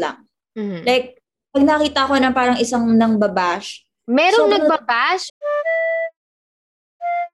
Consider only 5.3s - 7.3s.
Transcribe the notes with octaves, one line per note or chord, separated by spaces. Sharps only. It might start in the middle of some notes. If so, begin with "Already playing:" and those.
D5
E5
F5